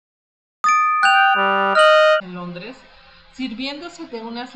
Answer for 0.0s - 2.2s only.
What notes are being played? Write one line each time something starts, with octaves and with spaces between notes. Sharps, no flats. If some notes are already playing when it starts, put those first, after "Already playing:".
D#6 A6 D7
G5 F#6 G6 F7
G3
D#5 F6 F#7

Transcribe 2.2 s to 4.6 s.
en Londres, sirviéndose de unas